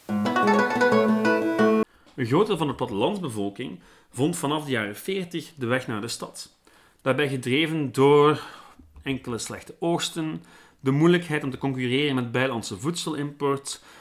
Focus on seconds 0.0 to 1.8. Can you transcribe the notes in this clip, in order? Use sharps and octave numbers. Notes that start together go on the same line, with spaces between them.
G#2
B3 E4
F#4
G#3 A4
C#5
B3 B4
A4
B3
B4
A3 C#5
A3
E4 B4
E4
A3 F#4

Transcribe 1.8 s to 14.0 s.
Een groot deel van de plattelandsbevolking vond vanaf de jaren 40 de weg naar de stad. Daarbij gedreven door enkele slechte oogsten, de moeilijkheid om te concurreren met buitenlandse voedselimport